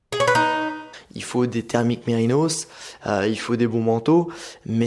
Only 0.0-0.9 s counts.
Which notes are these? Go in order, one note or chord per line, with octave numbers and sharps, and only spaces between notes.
G#4
C#5
B4
D#4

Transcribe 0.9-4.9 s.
il faut des thermiques mérinos, euh, il faut des bons manteaux, mais